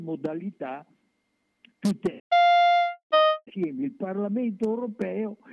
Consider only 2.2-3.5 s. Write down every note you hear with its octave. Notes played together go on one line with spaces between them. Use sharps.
F5
D#5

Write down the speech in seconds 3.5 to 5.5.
assieme, il Parlamento europeo